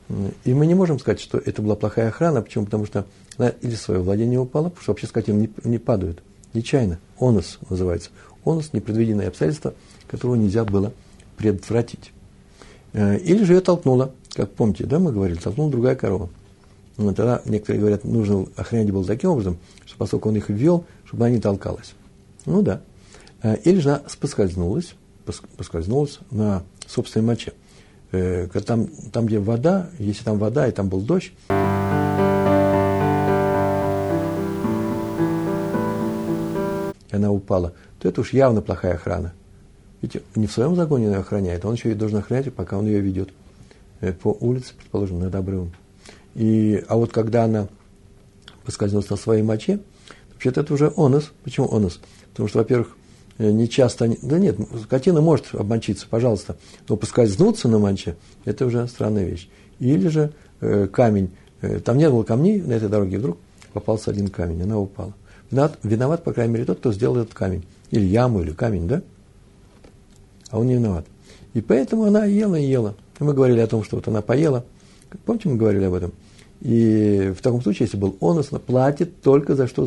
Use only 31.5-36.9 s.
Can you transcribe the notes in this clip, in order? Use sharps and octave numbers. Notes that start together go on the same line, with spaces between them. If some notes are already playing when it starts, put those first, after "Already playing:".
Already playing: G2 D3 G3 E4
G2
D3
G3
G2 D4
G2
D3
G3
G2
G2
E3 D4
G3
A2
A2
E3
G3
A2 B4
A2
E3
G3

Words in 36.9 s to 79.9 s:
и она упала, то это уж явно плохая охрана. Ведь не в своем загоне ее охраняет, он еще и должен охранять, пока он ее ведет по улице, предположим, над обрывом. И, а вот когда она поскользнулась на своей моче, вообще-то это уже онос. Почему онос? Потому что, во-первых, э, не часто, да нет, скотина может обмочиться, пожалуйста, но поскользнуться на моче– это уже странная вещь. Или же э, камень, э, там не было камней на этой дороге, вдруг попался один камень, она упала. Виноват, виноват, по крайней мере, тот, кто сделал этот камень. Или яму, или камень, да? А он не виноват. И поэтому она ела и ела. И мы говорили о том, что вот она поела. Помните, мы говорили об этом? И в таком случае, если был онос, она платит только за что?